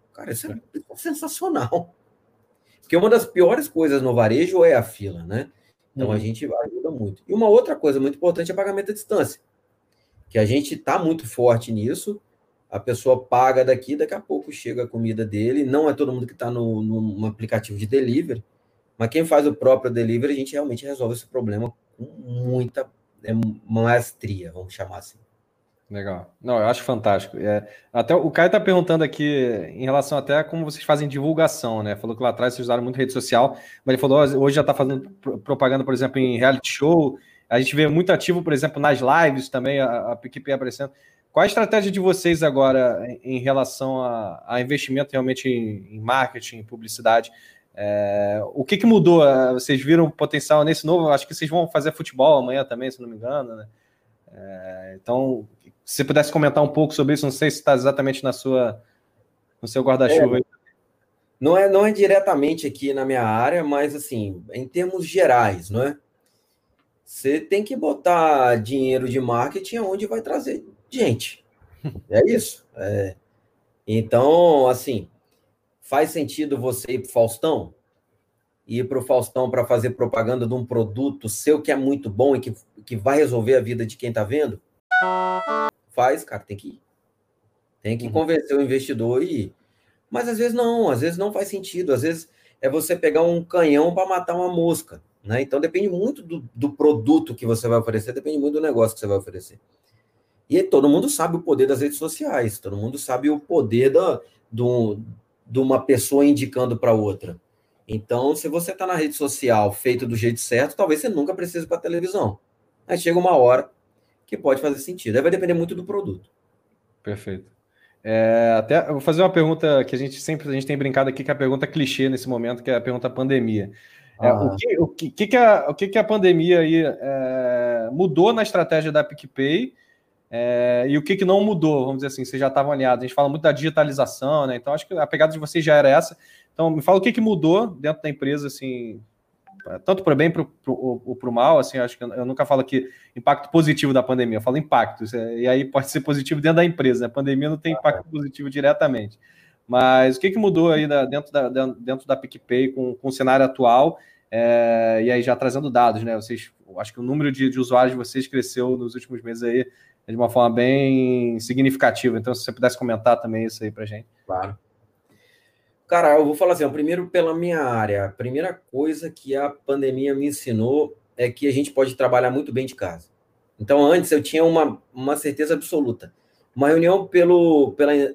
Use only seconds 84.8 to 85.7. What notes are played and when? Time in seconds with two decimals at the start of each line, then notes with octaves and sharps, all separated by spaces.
84.91 F#5
85.02 F#3 E5
85.47 A3 D4